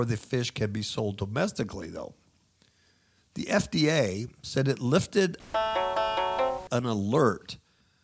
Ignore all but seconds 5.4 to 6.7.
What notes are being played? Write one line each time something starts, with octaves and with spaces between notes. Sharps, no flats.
A3
F#3
A3
F#3
C4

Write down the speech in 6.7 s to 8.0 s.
an alert